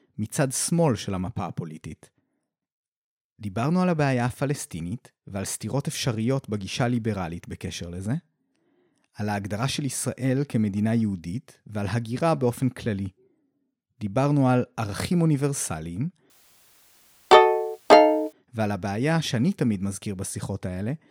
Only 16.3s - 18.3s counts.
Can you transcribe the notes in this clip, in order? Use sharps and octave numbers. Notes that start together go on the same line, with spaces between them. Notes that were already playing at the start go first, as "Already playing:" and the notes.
F#4 A4 D#5
D#4 A4 F5